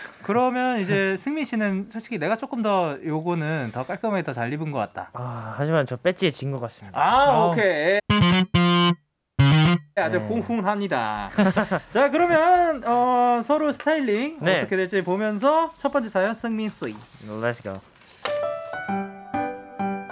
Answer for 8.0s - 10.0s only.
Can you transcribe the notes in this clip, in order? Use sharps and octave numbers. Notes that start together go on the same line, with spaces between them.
G#3
F3
F#3
F3
C#3
D#3
F3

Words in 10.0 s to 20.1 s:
아주 네. 훈훈합니다. 자, 그러면 어, 서로 스타일링 네. 어떻게 될지 보면서 첫 번째 사연 승민 씨. Let's go.